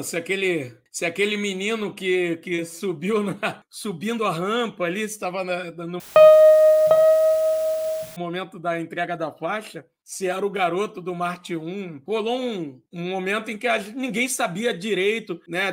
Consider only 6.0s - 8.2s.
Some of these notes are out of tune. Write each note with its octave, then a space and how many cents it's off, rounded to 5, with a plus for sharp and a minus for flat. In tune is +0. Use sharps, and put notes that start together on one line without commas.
D#5 +0
D#5 +30